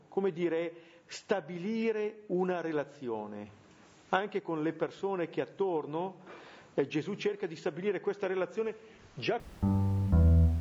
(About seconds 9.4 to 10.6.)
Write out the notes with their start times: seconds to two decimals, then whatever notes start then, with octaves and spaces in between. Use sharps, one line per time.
9.63 G2
10.12 E2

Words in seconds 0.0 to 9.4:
come dire, stabilire una relazione, anche con le persone che attorno e Gesù cerca di stabilire questa relazione già